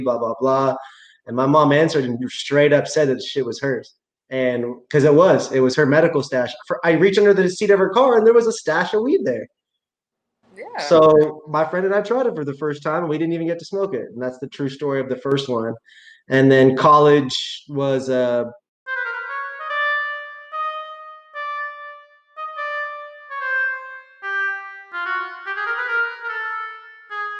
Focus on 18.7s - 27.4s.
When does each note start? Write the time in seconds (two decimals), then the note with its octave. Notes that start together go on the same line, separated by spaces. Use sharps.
18.87 C5
18.95 B4
19.05 A#4
19.13 B4
19.29 C#5
19.60 D#5
19.70 D5
20.52 D#5
21.35 D5
22.37 D#5
22.57 D5
23.30 C#5
23.41 C5
24.23 G4
24.93 F4
25.06 F#4
25.46 G4
25.56 G#4
25.66 A#4
25.78 B4
25.88 A#4
26.24 A#4
26.28 A4
27.10 G#4